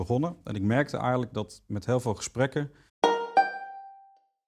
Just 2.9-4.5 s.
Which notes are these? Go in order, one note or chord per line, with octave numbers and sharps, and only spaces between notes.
A#4
G5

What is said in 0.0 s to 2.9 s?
begonnen. En ik merkte eigenlijk dat met heel veel gesprekken